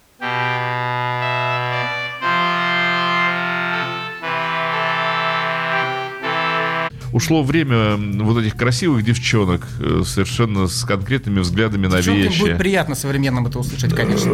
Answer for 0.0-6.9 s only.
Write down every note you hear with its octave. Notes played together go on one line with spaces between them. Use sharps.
B2 G4
E5
D5
C3 F3 C5
A4
C3 E3 B4
A4
G4
C3 E3 A4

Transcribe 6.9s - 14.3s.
Ушло время вот этих красивых девчонок э, совершенно с конкретными взглядами на Девчонкам вещи. будет приятно современным это услышать, конечно.